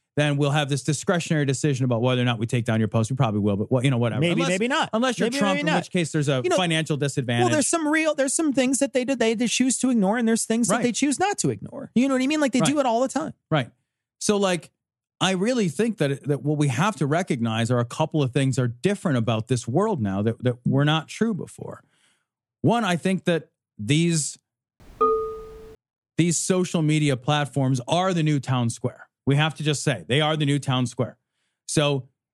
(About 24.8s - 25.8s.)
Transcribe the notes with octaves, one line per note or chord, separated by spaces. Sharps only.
A4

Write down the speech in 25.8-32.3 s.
these social media platforms are the new town square. We have to just say they are the new town square. So